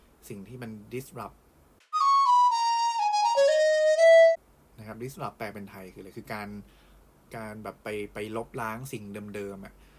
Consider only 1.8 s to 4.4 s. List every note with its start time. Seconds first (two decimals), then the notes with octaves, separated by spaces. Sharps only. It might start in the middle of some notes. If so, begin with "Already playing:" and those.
1.93 D#6
2.01 C#6
2.26 B5
2.50 A#5
2.99 G#5
3.11 G#5
3.24 A#5
3.36 C#5
3.48 D#5
3.97 E5